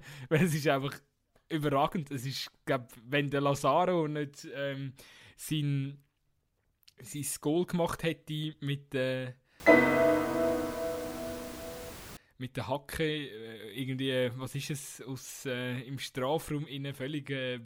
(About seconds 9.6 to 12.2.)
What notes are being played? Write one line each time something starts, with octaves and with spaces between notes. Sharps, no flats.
F#1 B3 D#4 E4 B6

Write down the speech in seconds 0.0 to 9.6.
weil es ist einfach überragend. Es ist, glaub, wenn der Lazaro nicht ähm, sein, sein Goal gemacht hätte mit, äh,